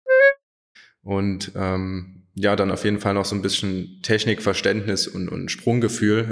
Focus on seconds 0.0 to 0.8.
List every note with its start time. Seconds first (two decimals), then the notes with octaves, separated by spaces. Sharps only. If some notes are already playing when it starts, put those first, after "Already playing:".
0.09 C5
0.20 C#5